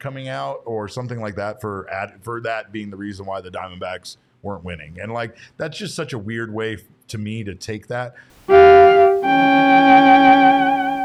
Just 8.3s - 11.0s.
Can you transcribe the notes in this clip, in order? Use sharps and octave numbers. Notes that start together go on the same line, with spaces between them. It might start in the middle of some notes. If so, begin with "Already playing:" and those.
G4 F5
C#4 G5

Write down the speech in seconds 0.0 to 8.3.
coming out or something like that for ad, for that being the reason why the Diamondbacks weren't winning. And like that's just such a weird way to me to take that